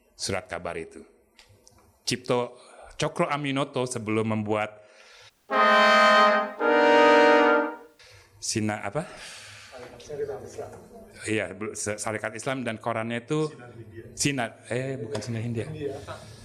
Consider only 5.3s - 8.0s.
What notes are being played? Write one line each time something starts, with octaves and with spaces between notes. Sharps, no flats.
G#3 A3 C4 G#4 D#5
B3 D4 D#4 G#4 A#4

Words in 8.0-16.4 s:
Sina apa? Iya, Syarikat Islam dan korannya itu Sinar eh bukan Sinar Hindia.